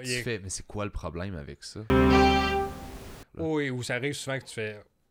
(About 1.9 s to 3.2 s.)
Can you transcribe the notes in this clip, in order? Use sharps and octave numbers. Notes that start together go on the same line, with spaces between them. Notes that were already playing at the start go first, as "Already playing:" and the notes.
Already playing: D2 C3 G3 C4
G4